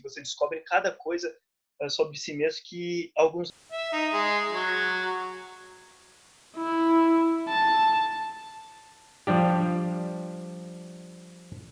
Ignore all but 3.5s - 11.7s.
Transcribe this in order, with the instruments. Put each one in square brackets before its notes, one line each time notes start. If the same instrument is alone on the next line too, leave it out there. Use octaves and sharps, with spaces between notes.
[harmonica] E5
D#4
G#3
F#3
[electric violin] E4
A5
[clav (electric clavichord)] F3 G3 D4 G4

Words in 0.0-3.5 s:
você descobre cada coisa eh, sobre si mesmo que alguns